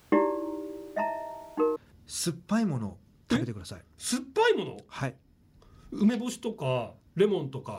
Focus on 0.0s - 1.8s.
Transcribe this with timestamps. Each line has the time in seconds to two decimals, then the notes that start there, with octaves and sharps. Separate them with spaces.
0.12 D#4 E4 F#4 G4 D5 A#5
0.96 D#5 E5 A5 A#5
1.57 D#4 F#4 A#4